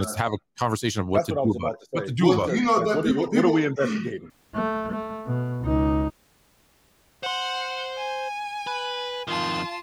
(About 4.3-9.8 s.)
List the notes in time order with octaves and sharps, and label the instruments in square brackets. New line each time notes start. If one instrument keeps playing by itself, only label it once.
[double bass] A3
A3
B2
C#2 D#4
[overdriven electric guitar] C5 C6 [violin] F#5
[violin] G#5
[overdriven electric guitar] B4
[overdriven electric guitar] F2 D#3 [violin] F4 A5